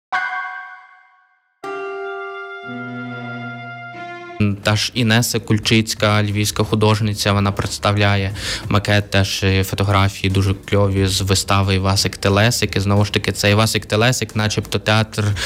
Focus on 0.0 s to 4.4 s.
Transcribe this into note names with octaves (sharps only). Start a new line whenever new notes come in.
F#5 B5 C#6 F#6 G6 C7
G4 F5
B2 B3
F4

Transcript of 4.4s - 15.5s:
та ж Інеса Кульчицька, львівська художниця. Вона представляє макет теж фотографії дуже кльові з вистави Івасик Телесик. І знову ж таки, це Івасик Телесик, начебто театр